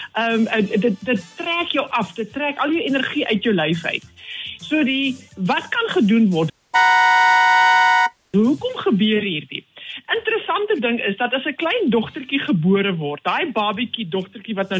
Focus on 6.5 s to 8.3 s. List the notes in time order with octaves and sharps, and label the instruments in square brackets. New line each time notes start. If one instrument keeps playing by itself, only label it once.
[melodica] F#5 A#5 B5